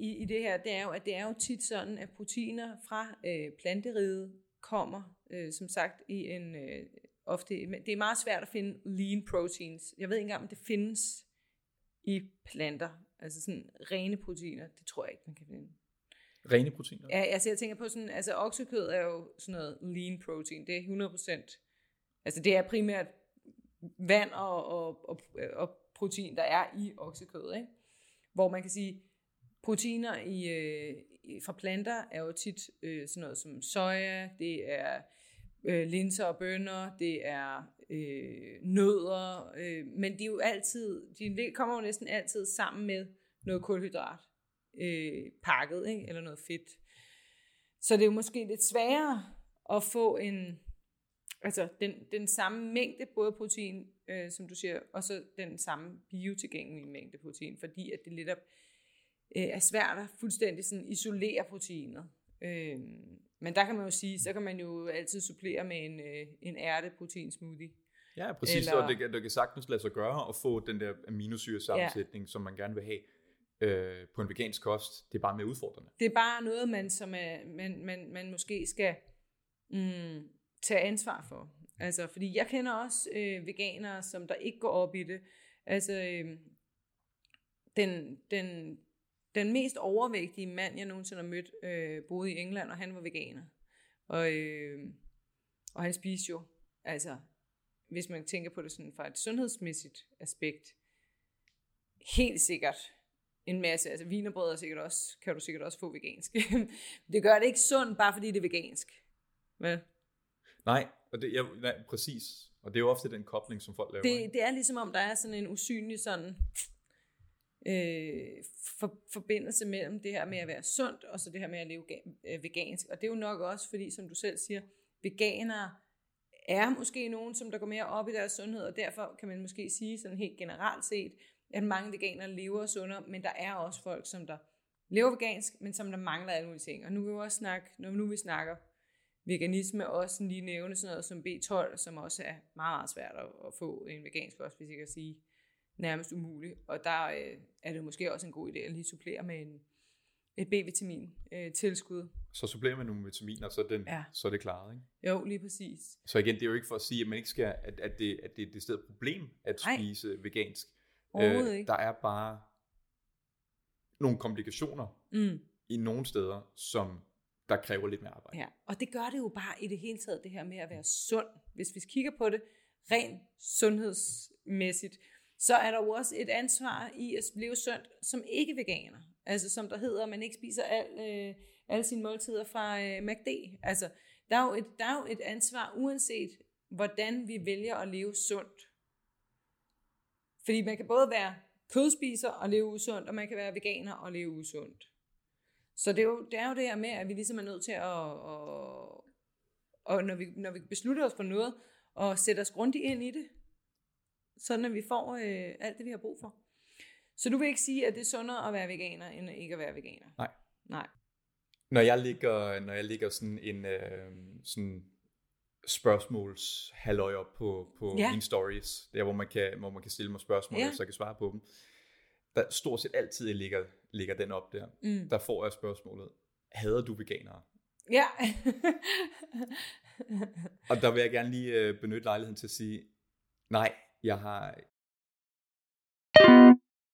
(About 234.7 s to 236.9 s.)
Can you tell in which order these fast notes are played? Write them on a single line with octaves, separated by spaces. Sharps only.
D#5 G4 F4 B3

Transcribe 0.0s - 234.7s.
i, i det her, det er jo, at det er jo tit sådan, at proteiner fra øh, planteriget kommer, øh, som sagt, i en øh, ofte, det er meget svært at finde lean proteins. Jeg ved ikke engang, om det findes i planter, altså sådan rene proteiner, det tror jeg ikke, man kan finde. Rene proteiner. Ja, altså jeg tænker på sådan, altså oksekød er jo sådan noget lean protein, det er 100%, altså det er primært vand og, og, og, og protein, der er i oksekød, ikke? Hvor man kan sige, proteiner i, øh, fra planter er jo tit øh, sådan noget som soja, det er øh, linser og bønner, det er øh, nødder, øh, men de er jo altid, de kommer jo næsten altid sammen med noget kulhydrat øh, pakket, ikke? eller noget fedt. Så det er jo måske lidt sværere at få en, altså den, den samme mængde både protein, øh, som du siger, og så den samme biotilgængelige mængde protein, fordi at det lidt er, øh, er svært at fuldstændig sådan isolere proteinet. Øh, men der kan man jo sige, så kan man jo altid supplere med en, øh, en ærteprotein smoothie. Ja, præcis. Eller-. Og det, det kan sagtens lade sig gøre at få den der aminosyresammensætning, ja. som man gerne vil have øh, på en vegansk kost. Det er bare mere udfordrende. Det er bare noget, man, som er, man, man, man måske skal mm, tage ansvar for. Altså, fordi jeg kender også øh, veganere, som der ikke går op i det. Altså, øh, den, den, den mest overvægtige mand, jeg nogensinde har mødt, øh, boede i England, og han var veganer. Og, øh, og han spiste jo, altså, hvis man tænker på det sådan fra et sundhedsmæssigt aspekt, helt sikkert en masse, altså vinerbrød er sikkert også, kan du sikkert også få vegansk. det gør det ikke sundt, bare fordi det er vegansk. Vel? Nej, og det, jeg, nej, præcis. Og det er jo ofte den kobling, som folk laver. ikke? Det, det er ligesom om, der er sådan en usynlig sådan, øh, for, forbindelse mellem det her med at være sundt, og så det her med at leve øh, vegansk. Og det er jo nok også, fordi som du selv siger, veganere er måske nogen, som der går mere op i deres sundhed, og derfor kan man måske sige sådan helt generelt set, at mange veganere lever sundere, men der er også folk, som der lever vegansk, men som der mangler alle mulige ting. Og nu vil vi også snakke, når nu vi snakker veganisme, også lige nævne sådan noget som B12, som også er meget, meget svært at, få en vegansk kost, hvis jeg kan sige nærmest umuligt. Og der øh, er det måske også en god idé at lige supplere med en, et B-vitamin øh, tilskud. Så supplerer man nogle vitaminer, så er, den, Ja. så er det klaret. Ikke? Jo, lige præcis. Så igen, det er jo ikke for at sige, at man ikke skal, at, at, det, at det er et stedet problem at spise vegansk. Overhovedet ikke. Der er bare nogle komplikationer Mm. i nogle steder, som der kræver lidt mere arbejde. Ja, og det gør det jo bare i det hele taget, det her med at være sund. Hvis vi kigger på det rent sundhedsmæssigt, så er der jo også et ansvar i at leve sundt som ikke veganer. Altså som der hedder, at man ikke spiser al, øh, alle sine måltider fra øh, MACD. Altså der er, jo et, der er jo et ansvar, uanset hvordan vi vælger at leve sundt. Fordi man kan både være kødspiser og leve usundt, og man kan være veganer og leve usundt. Så det er, jo, det er jo det her med, at vi ligesom er nødt til at, at og når vi, når vi beslutter os for noget, og sætte os grundigt ind i det, sådan at vi får øh, alt det, vi har brug for. Så du vil ikke sige, at det er sundere at være veganer, end ikke at være veganer? Nej. Nej. Når jeg ligger, når jeg ligger sådan en øh, sådan spørgsmåls halløj op på, på Ja. ja. mine stories, der hvor man kan, hvor man kan stille mig spørgsmål, Ja. ja. så kan svare på dem. Der stort set altid ligger, ligger den op der. Mm. Der får jeg spørgsmålet, hader du veganere? Ja. Og der vil jeg gerne lige øh, benytte lejligheden til at sige, nej, jeg, har,